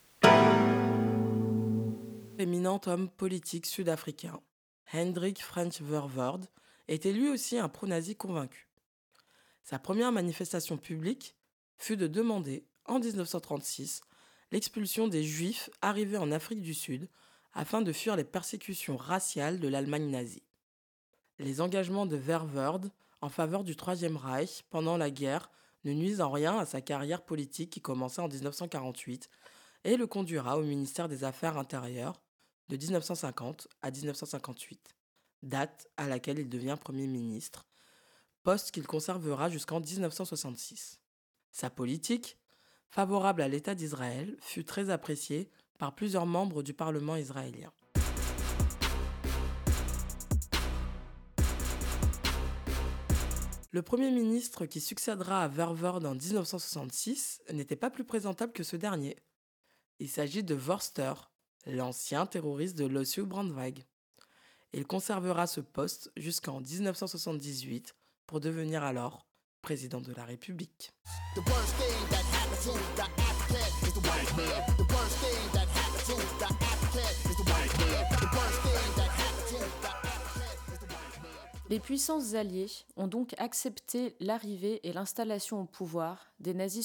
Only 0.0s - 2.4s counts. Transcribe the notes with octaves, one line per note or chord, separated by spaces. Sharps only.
A2 G3 B3 E4 A#4 B4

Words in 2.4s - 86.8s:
éminent homme politique sud-africain, Hendrik French Verwoerd, était lui aussi un pro-nazi convaincu. Sa première manifestation publique fut de demander, en 1936, l'expulsion des Juifs arrivés en Afrique du Sud afin de fuir les persécutions raciales de l'Allemagne nazie. Les engagements de Verwoerd en faveur du Troisième Reich pendant la guerre ne nuisent en rien à sa carrière politique qui commença en 1948 et le conduira au ministère des Affaires intérieures de 1950 à 1958, date à laquelle il devient Premier ministre, poste qu'il conservera jusqu'en 1966. Sa politique, favorable à l'État d'Israël, fut très appréciée par plusieurs membres du Parlement israélien. Le Premier ministre qui succédera à Verwoerd en 1966 n'était pas plus présentable que ce dernier. Il s'agit de Vorster, l'ancien terroriste de l'Ossiu Brandweig. Il conservera ce poste jusqu'en 1978 pour devenir alors président de la République. Les puissances alliées ont donc accepté l'arrivée et l'installation au pouvoir des nazis